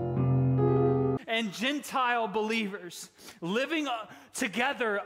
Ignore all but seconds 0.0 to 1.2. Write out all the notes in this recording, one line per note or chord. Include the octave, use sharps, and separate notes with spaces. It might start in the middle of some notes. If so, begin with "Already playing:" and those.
Already playing: F1 F4
C3
F3 G#4
G4
F4
G4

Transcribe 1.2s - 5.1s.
and Gentile believers living uh, together